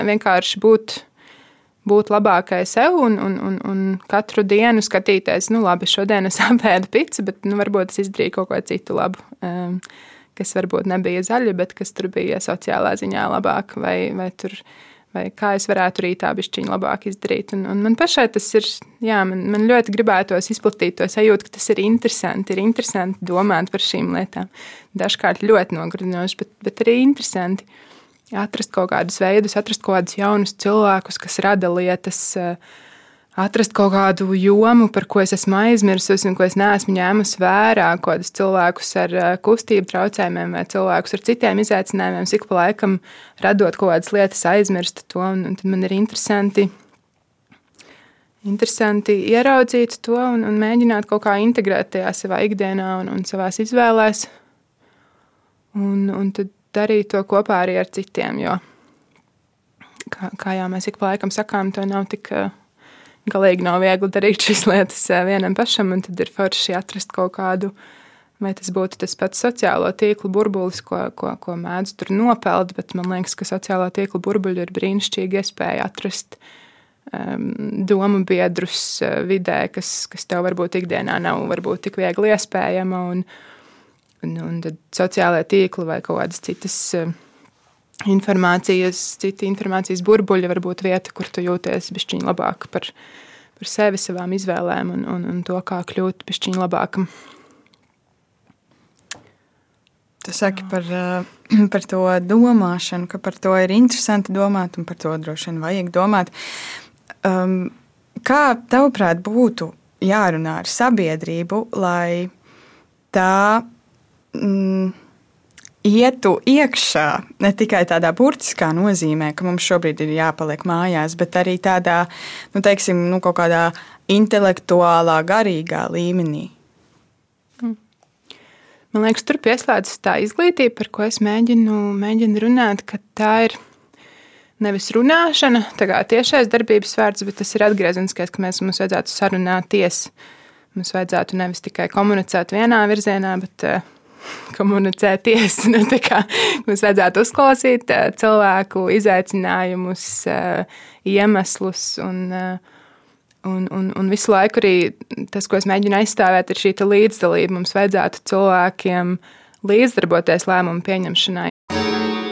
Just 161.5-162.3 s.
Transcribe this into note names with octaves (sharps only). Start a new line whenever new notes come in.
F#3 A3 D#4 E4 G#4 A4 C5 C#5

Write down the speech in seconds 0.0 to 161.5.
vienkārši būt. Būt labākai sev un, un, un, un katru dienu skatīties, nu, labi, šodien es apēdu pici, bet nu, varbūt es izdarīju kaut ko citu labu. Um, kas varbūt nebija zaļa, bet kas tur bija sociālā ziņā labāk, vai, vai, tur, vai kā es varētu rītā bišķiņu labāk izdarīt. Un, un man pašai tas ir, jā, man, man ļoti gribētos izplatīt to sajūtu, ka tas ir interesanti, ir interesanti domāt par šīm lietām. Dažkārt ļoti nogurdinoši, bet, bet arī interesanti atrast kaut kādus veidus, atrast kaut kādus jaunus cilvēkus, kas rada lietas. Uh, atrast kaut kādu jomu, par ko es esmu aizmirsusi un ko es neesmu ņēmusi vērā, kādus cilvēkus ar eh, kustību traucējumiem vai cilvēkus ar citiem izaicinājumiem, cik pa laikam radot kaut kādas lietas, aizmirst to. Un, un tad man ir interesanti, interesanti ieraudzīt to un, un mēģināt kaut kā integrēt tajā savā ikdienā un, un savā izvēlēs. Un, un tad darīt to kopā arī ar citiem, jo, kā, kā jau mēs ik pa laikam sakām, to nav tik. Uh, galīgi nav viegli darīt šīs lietas eh, vienam pašam, un tad ir forši atrast kaut kādu. Vai tas būtu tas pats sociālo tīklu burbulis, ko, ko, ko mēdz tur nopeld, bet man liekas, ka sociālā tīkla burbuļi ir brīnišķīga iespēja atrast um, domu biedrus uh, vidē, kas, kas tev varbūt ikdienā nav varbūt tik viegli iespējama. Un, un, un tad sociālajā tīkla vai kaut kādas citas. Uh, informācijas, citi informācijas burbuļi, varbūt vieta, kur tu jūties bišķiņ labāk par, par sevi, savām izvēlēm un, un, un to, kā kļūt bišķiņ labākam. Tu saki par, eh, par to domāšanu, ka par to ir interesanti domāt un par to droši vien vajag domāt. Um, kā tavuprāt būtu jārunā ar sabiedrību, lai tā mm, ietu iekšā ne tikai tādā burtiskā nozīmē, ka mums šobrīd ir jāpaliek mājās, bet arī tādā, nu, teiksim, nu, kaut kādā intelektuālā, garīgā līmenī. Mm. man liekas, tur pieslēdzas tā izglītība, par ko es mēģinu, mēģinu runāt, ka tā ir nevis runāšana, tā kā tiešais darbības vērts, bet tas ir atgriezeniskais, ka mēs, mums vajadzētu sarunāties. Mums vajadzētu nevis tikai komunicēt vienā virzienā, bet uh, komunicēties. Nu, mums vajadzētu uzklausīt uh, cilvēku izaicinājumus, uh, iemeslus un, uh, un, un, un visu laiku arī tas, ko es mēģinu aizstāvēt, ir šī līdzdalība. Mums vajadzētu cilvēkiem uh, līdzdarboties lēmumu pieņemšanā.